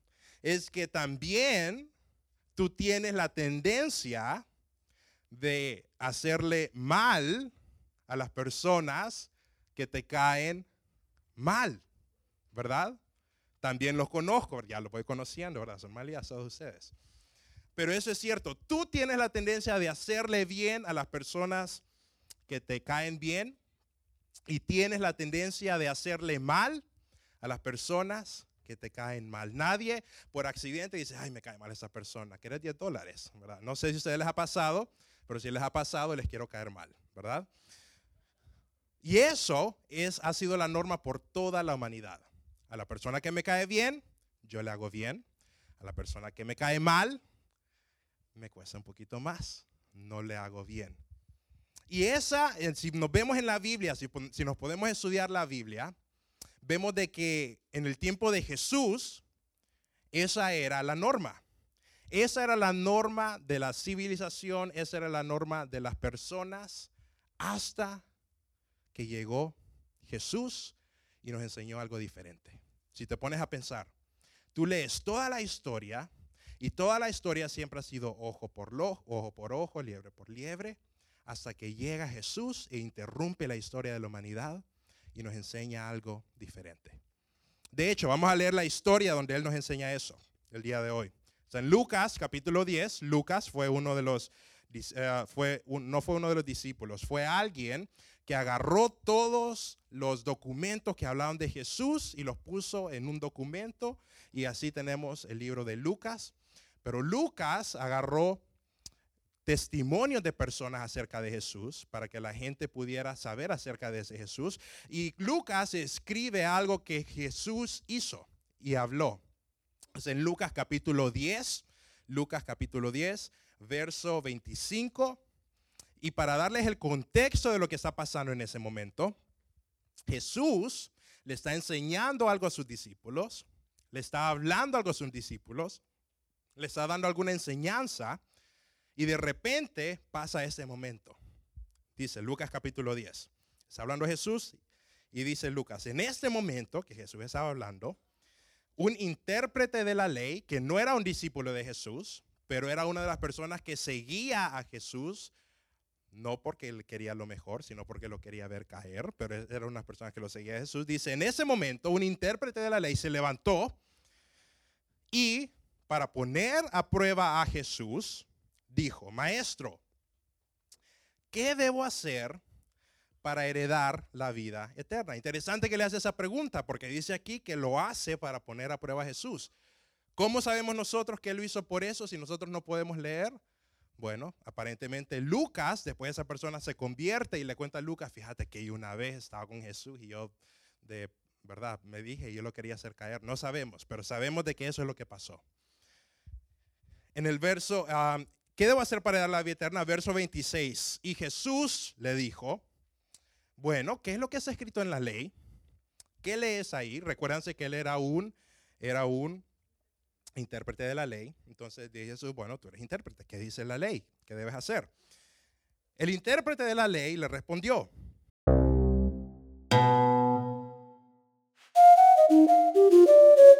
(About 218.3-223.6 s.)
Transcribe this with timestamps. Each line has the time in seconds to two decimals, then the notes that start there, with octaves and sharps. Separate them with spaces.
218.47 C2
219.71 B2
221.76 F5
221.97 F#5
222.17 D#5
222.30 D#4
222.48 F5
222.75 G4
222.91 F4
223.07 D5
223.37 C#5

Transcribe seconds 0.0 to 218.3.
es que también tú tienes la tendencia de hacerle mal a las personas que te caen mal, ¿verdad? También los conozco, ya los voy conociendo, ¿verdad? Son maliazos ustedes. pero eso es cierto. Tú tienes la tendencia de hacerle bien a las personas que te caen bien y tienes la tendencia de hacerle mal a las personas que te caen mal. Nadie por accidente dice, ay, me cae mal esa persona, ¿quieres 10 dólares? ¿verdad? No sé si a ustedes les ha pasado, pero si les ha pasado, les quiero caer mal, ¿verdad? Y eso es, ha sido la norma por toda la humanidad. A la persona que me cae bien, yo le hago bien. A la persona que me cae mal, me cuesta un poquito más. No le hago bien. Y esa, eh, si nos vemos en la Biblia, si, si nos podemos estudiar la Biblia, vemos de que en el tiempo de Jesús, esa era la norma. Esa era la norma de la civilización, esa era la norma de las personas hasta que llegó Jesús y nos enseñó algo diferente. Si te pones a pensar, tú lees toda la historia y toda la historia siempre ha sido ojo por ojo, ojo por ojo, liebre por liebre, hasta que llega Jesús e interrumpe la historia de la humanidad y nos enseña algo diferente. De hecho, vamos a leer la historia donde Él nos enseña eso el día de hoy. en Lucas capítulo 10, Lucas fue uno de los eh, fue no fue uno de los discípulos, fue alguien que agarró todos los documentos que hablaban de Jesús y los puso en un documento y así tenemos el libro de Lucas. Pero Lucas agarró testimonios de personas acerca de Jesús para que la gente pudiera saber acerca de ese Jesús. Y Lucas escribe algo que Jesús hizo y habló. en Lucas capítulo 10, Lucas capítulo 10, verso 25. Y para darles el contexto de lo que está pasando en ese momento, Jesús le está enseñando algo a sus discípulos, le está hablando algo a sus discípulos, le está dando alguna enseñanza y de repente pasa ese momento. Dice Lucas capítulo 10. Está hablando Jesús y dice Lucas, en este momento que Jesús estaba hablando, un intérprete de la ley, que no era un discípulo de Jesús, pero era una de las personas que seguía a Jesús, no porque él quería lo mejor, sino porque lo quería ver caer, pero era una persona que lo seguía a Jesús. Dice, en ese momento un intérprete de la ley se levantó y para poner a prueba a Jesús, dijo, maestro, ¿qué debo hacer para heredar la vida eterna? Interesante que le hace esa pregunta, porque dice aquí que lo hace para poner a prueba a Jesús. ¿Cómo sabemos nosotros que lo hizo por eso si nosotros no podemos leer? Bueno, aparentemente Lucas, después esa persona se convierte y le cuenta a Lucas, fíjate que yo una vez estaba con Jesús y yo de verdad me dije, yo lo quería hacer caer. No sabemos, pero sabemos de que eso es lo que pasó. En el verso, ah, ¿qué debo hacer para dar la vida eterna? Verso 26. Y Jesús le dijo, bueno, ¿qué es lo que está escrito en la ley? ¿Qué lees ahí? Recuérdense que él era un, era un intérprete de la ley. Entonces dice Jesús, bueno, tú eres intérprete, ¿qué dice la ley? ¿Qué debes hacer? El intérprete de la ley le respondió,